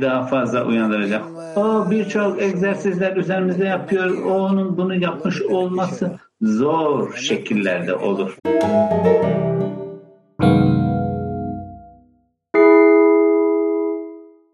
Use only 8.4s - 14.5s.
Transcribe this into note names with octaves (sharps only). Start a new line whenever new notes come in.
D#4 E4 A#4
G#2 G#3 E5 G#5
G2 F3 G#4 D#5
F4 F#4 A4 A#4 C#5 D#5
C3 E3 G3
D4
C2 F#2 D#3 G#3 B3 F5
E4 G#4 C7